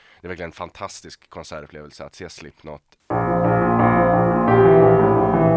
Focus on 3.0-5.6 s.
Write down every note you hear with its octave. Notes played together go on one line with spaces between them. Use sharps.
A#1
F3
A#1
A#2
A#1
F3
A#1
A#2
A#1 G4
E3
A#1
A2
A#1
E3